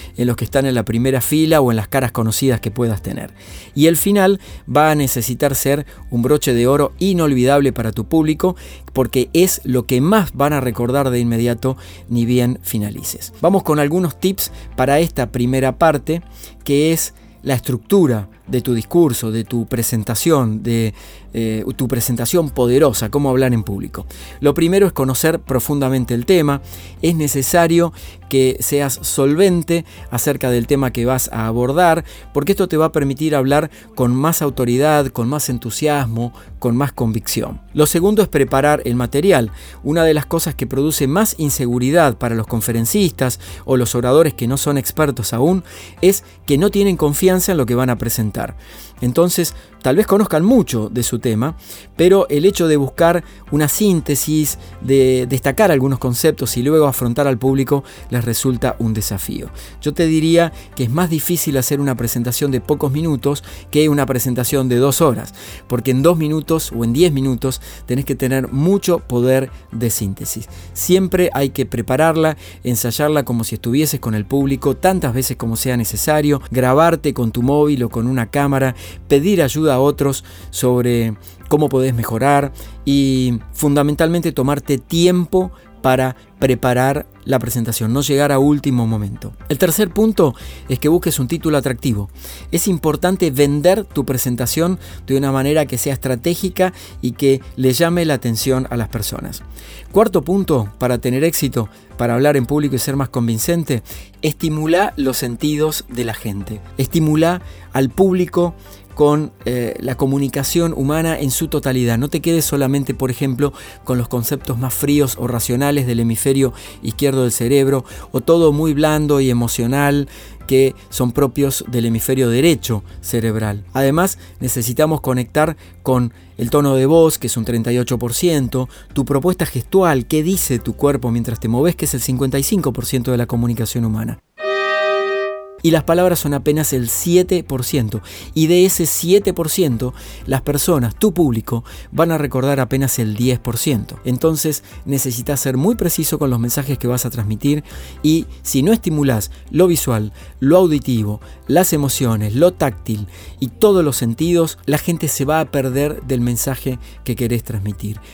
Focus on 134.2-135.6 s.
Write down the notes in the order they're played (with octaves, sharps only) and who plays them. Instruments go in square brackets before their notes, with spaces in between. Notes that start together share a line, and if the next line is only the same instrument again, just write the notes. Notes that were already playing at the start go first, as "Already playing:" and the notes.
[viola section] G4 D#5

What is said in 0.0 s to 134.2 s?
en los que están en la primera fila o en las caras conocidas que puedas tener. Y el final va a necesitar ser un broche de oro inolvidable para tu público, porque es lo que más van a recordar de inmediato ni bien finalices. Vamos con algunos tips para esta primera parte, que es la estructura de tu discurso, de tu presentación, de eh, tu presentación poderosa, cómo hablar en público. Lo primero es conocer profundamente el tema. Es necesario que seas solvente acerca del tema que vas a abordar, porque esto te va a permitir hablar con más autoridad, con más entusiasmo, con más convicción. Lo segundo es preparar el material. Una de las cosas que produce más inseguridad para los conferencistas o los oradores que no son expertos aún es que no tienen confianza en lo que van a presentar. Entonces, tal vez conozcan mucho de su tema, pero el hecho de buscar una síntesis, de destacar algunos conceptos y luego afrontar al público les resulta un desafío. Yo te diría que es más difícil hacer una presentación de pocos minutos que una presentación de dos horas, porque en dos minutos o en diez minutos tenés que tener mucho poder de síntesis. Siempre hay que prepararla, ensayarla como si estuvieses con el público tantas veces como sea necesario, grabarte con tu móvil o con una cámara pedir ayuda otros sobre cómo podés mejorar y fundamentalmente tomarte tiempo para preparar la presentación, no llegar a último momento. El tercer punto es que busques un título atractivo. Es importante vender tu presentación de una manera que sea estratégica y que le llame la atención a las personas. Cuarto punto, para tener éxito, para hablar en público y ser más convincente, estimula los sentidos de la gente. Estimula al público con eh, la comunicación humana en su totalidad. No te quedes solamente, por ejemplo, con los conceptos más fríos o racionales del hemisferio izquierdo del cerebro, o todo muy blando y emocional que son propios del hemisferio derecho cerebral. Además, necesitamos conectar con el tono de voz, que es un 38%, tu propuesta gestual, qué dice tu cuerpo mientras te moves, que es el 55% de la comunicación humana.